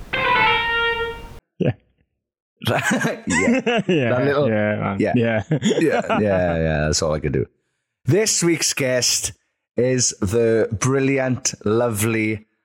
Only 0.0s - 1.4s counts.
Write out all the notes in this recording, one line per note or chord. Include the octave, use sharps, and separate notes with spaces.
C5
B4
A4
A#4